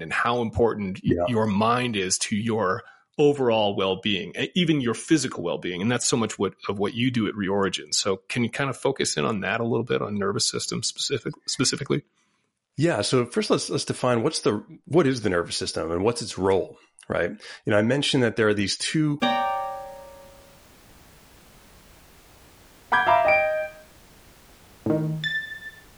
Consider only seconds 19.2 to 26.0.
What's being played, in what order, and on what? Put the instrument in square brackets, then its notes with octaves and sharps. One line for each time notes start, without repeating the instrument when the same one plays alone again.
[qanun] C#5 D5 G5 A#5
[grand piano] F#5 B5 D6 G6 G#6
E5 F5 A#5 B5 D6
D#5 G5 D7
[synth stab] A2 D#3
A6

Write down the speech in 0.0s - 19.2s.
and how important yeah. your mind is to your overall well-being, even your physical well-being, and that's so much what of what you do at Reorigin. So, can you kind of focus in on that a little bit on nervous system specific specifically? Yeah. So first let's, let's define what's the, what is the nervous system and what's its role, right? You know, I mentioned that there are these two